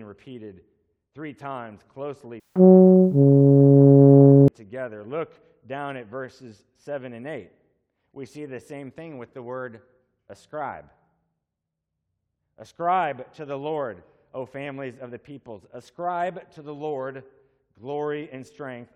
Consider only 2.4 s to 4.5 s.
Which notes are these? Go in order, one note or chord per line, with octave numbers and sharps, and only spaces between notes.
F#3
C#3